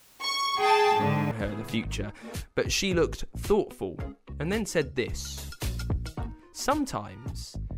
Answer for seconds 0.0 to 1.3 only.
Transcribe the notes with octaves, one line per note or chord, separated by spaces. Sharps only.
C#6
G#4 G5 A5
G#2 D3